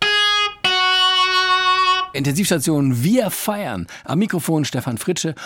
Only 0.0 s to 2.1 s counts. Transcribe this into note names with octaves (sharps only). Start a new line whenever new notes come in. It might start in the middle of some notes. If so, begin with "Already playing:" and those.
G#4
F#4